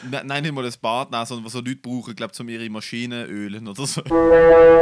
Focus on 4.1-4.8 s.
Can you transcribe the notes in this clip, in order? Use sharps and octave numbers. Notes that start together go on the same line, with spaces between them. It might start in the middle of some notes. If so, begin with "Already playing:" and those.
E3
E3
E3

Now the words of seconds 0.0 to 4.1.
Ne- Nein, nicht mal ein Bad nehmen, sondern was so Leute brauchen, glaube ich, um ihre Maschinen ölen oder so.